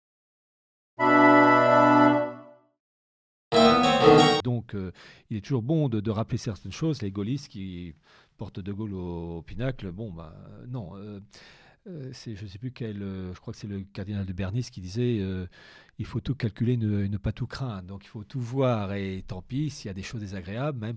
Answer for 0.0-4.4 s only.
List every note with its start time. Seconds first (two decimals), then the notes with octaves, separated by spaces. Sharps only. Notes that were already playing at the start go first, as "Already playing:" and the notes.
1.00 B2 D4 E5 B5
3.52 A#2 E4 G5
3.65 B3
3.83 C4 C#5
4.01 B2 D3 D#3
4.18 G5 A#5 C#6